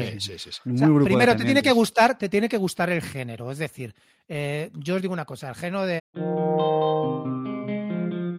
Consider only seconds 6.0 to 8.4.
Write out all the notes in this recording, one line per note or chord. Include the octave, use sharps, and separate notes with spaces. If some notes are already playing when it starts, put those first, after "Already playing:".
D#3 F3
F3
C5
C5
C3
C3
G#3
G#3
F3
F3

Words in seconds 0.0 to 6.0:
sí, sí, sí, sí. O sea, primero, te tiene que gustar, te tiene que gustar el género. Es decir, eh, yo os digo una cosa, el género de.